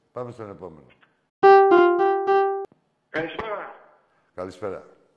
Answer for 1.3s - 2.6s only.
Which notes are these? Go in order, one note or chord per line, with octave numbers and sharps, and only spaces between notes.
G4
F4
G4
G4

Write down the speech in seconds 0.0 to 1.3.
Πάμε στον επόμενο.